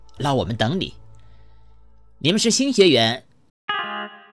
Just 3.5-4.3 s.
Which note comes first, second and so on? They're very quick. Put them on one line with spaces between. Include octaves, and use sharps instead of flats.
G#4 G4 F4 G#3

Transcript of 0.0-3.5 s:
那我们等你。你们是新学员，